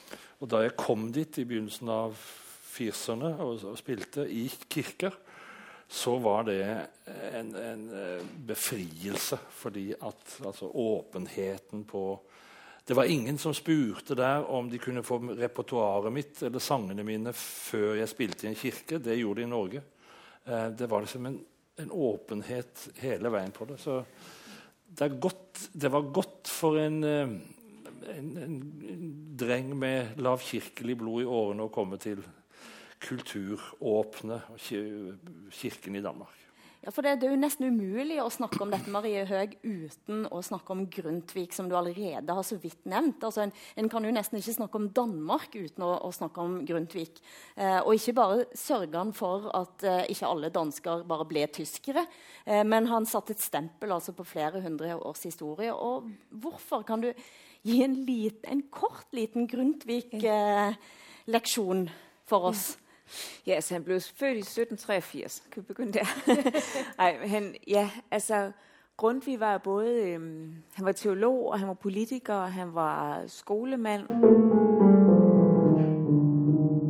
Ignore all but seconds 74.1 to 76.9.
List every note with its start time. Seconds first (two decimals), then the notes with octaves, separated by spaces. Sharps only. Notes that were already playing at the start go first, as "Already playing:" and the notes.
Already playing: A#3
74.23 A3
74.51 G#3
74.80 G3
75.08 F3
75.36 E3
75.55 E3
75.64 D#3
76.06 D3
76.48 D#3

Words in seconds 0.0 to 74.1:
Og da jeg kom dit i begynnelsen av 40 og, og, spilte i kirker, så var det en, en uh, befrielse, fordi at altså, åpenheten på det var ingen som spurte der om de kunne få repertoaret mitt eller sangene mine før jeg spilte i en kirke. Det gjorde de i Norge. Eh, det var liksom en, en, åpenhet hele veien på det. Så det, godt, det var godt for en, eh, en, en dreng med lavkirkelig blod i årene å komme til kulturåpne kirken i Danmark. Ja, for det, det, er jo nesten umulig å snakke om dette Marie Høeg uten å snakke om Grundtvig, som du allerede har så vidt nevnt. Altså, en, en kan jo nesten ikke snakke om Danmark uten å, å snakke om Grundtvig. Eh, og ikke bare sørga han for at eh, ikke alle dansker bare ble tyskere, eh, men han satte et stempel altså, på flere hundre års historie. Og hvorfor? Kan du gi en, lit, en kort, liten Grundtvig-leksjon eh, for oss? Ja, altså han blev født i 1783. Kan vi begynde der? Nei, han, ja, altså Grundtvig var både, øhm, han var teolog, og han var politiker, og han var skolemand,